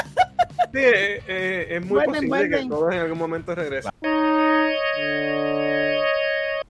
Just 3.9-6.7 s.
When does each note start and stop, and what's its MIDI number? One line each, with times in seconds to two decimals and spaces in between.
4.04 4.71 63
4.04 6.62 73
4.04 6.62 75
4.96 6.04 50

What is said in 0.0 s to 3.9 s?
Sí, eh, eh, es muy Vuelven, posible vuelven. que todos en algún momento regresen.